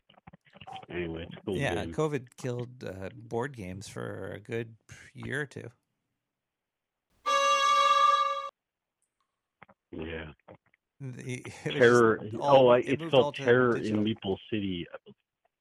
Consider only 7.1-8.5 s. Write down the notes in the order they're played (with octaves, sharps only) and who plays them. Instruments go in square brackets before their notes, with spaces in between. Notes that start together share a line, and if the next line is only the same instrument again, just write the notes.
[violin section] C#5 [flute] D6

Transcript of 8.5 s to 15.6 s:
Yeah. The- it was Terror. just all- oh, I, it it's moved called to Terror digital. in Meeple City.